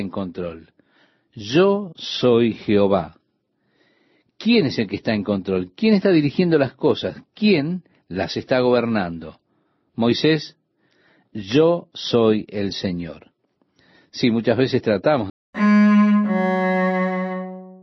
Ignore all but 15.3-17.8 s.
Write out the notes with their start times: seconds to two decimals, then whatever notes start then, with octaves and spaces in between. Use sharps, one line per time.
15.55 G#3
16.26 F#3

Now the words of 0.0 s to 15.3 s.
en control? Yo soy Jehová. ¿Quién es el que está en control? ¿Quién está dirigiendo las cosas? ¿Quién las está gobernando? Moisés, yo soy el Señor. Sí, muchas veces tratamos